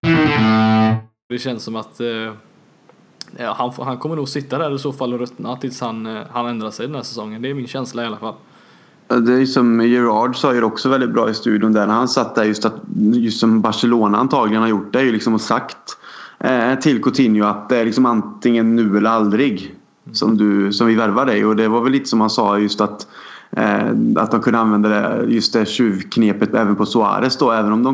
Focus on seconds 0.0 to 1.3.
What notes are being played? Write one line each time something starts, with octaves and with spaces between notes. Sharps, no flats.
E3
D#3
D3
A2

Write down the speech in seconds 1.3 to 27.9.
Det känns som att eh, han, han kommer nog sitta där i så fall och ruttna tills han, eh, han ändrar sig den här säsongen. Det är min känsla i alla fall. Det är som Gerard sa ju också väldigt bra i studion där när han satt där just att just som Barcelona antagligen har gjort det är ju liksom och sagt eh, till Coutinho att det är liksom antingen nu eller aldrig som, du, som vi värvar dig. Och det var väl lite som han sa just att Eh, att de kunde använda det, just det tjuvknepet även på Suarez då även om de